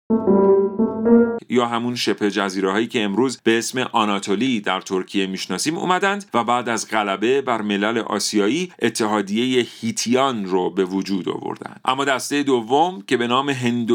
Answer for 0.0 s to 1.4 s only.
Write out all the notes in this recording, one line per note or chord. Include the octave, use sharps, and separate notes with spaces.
A3
G3
A3
A#3